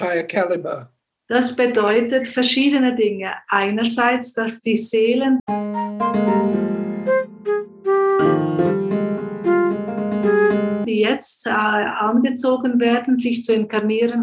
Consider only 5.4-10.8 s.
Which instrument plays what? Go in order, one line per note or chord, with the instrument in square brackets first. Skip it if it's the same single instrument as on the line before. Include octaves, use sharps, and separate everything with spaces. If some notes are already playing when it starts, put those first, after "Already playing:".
[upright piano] G#3 [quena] G#5
[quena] A#5
[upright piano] A#3 [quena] C6
[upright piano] G#3
[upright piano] G3 [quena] A#5
[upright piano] F3
[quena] C5
G#4
G4
[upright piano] D#3
F3
F3
G3
G#3
G#3
[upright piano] G3 [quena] F4
[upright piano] G#3
A#3
G#3
G#3
[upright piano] G3 [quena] G#4
[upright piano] G#3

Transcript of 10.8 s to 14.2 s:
die jetzt äh, angezogen werden, sich zu inkarnieren